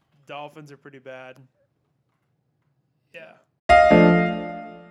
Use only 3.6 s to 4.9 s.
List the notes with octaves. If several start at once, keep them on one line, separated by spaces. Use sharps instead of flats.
D#5 F5
F3 A3 D4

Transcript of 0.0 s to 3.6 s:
Dolphins are pretty bad. Yeah.